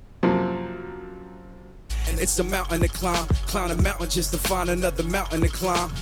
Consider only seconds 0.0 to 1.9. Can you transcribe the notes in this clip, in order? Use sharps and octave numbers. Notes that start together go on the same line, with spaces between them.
F#2 C3 F3 A#3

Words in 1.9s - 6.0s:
And it's a mountain to climb. Climb a mountain just to find another mountain to climb.